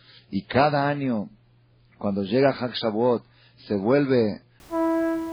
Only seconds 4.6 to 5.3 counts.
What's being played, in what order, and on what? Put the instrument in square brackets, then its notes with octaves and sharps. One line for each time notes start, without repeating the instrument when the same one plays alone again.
[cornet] E4